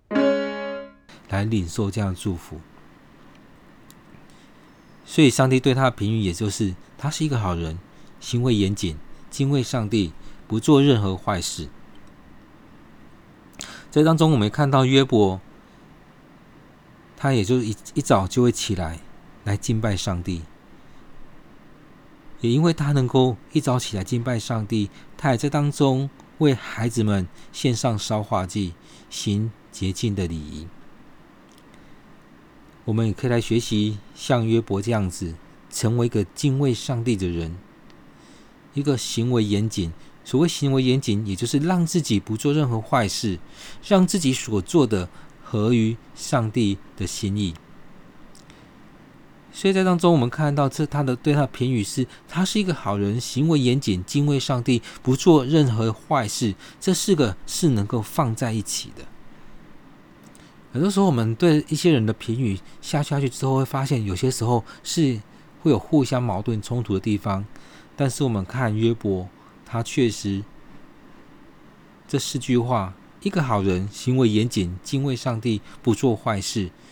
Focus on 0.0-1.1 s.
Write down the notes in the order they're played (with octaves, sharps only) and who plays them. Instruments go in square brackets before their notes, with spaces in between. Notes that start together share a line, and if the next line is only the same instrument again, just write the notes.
[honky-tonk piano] G#3 C#4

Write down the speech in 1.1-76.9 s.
来领受这样的祝福。所以，上帝对他的评语，也就是他是一个好人，行为严谨，敬畏上帝，不做任何坏事。在当中，我们看到约伯，他也就一一早就会起来来敬拜上帝。也因为他能够一早起来敬拜上帝，他也在当中为孩子们献上烧化祭，行洁净的礼仪。我们也可以来学习像约伯这样子，成为一个敬畏上帝的人，一个行为严谨。所谓行为严谨，也就是让自己不做任何坏事，让自己所做的合于上帝的心意。所以在当中，我们看到这他的对他的评语是：他是一个好人，行为严谨，敬畏上帝，不做任何坏事。这四个是能够放在一起的。很多时候，我们对一些人的评语下去下去之后，会发现有些时候是会有互相矛盾冲突的地方。但是我们看约伯。他确实，这四句话，一个好人，行为严谨，敬畏上帝，不做坏事，